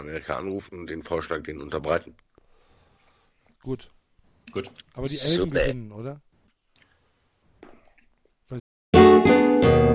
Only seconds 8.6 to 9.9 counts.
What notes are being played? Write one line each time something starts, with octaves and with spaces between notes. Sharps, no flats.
A3 D4 F#4 G#4
B3 D4 G#4
D#2 B2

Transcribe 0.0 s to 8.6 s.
Amerika anrufen und den Vorschlag denen unterbreiten. Gut. Gut. Aber die Elben Super. gewinnen, oder? Weil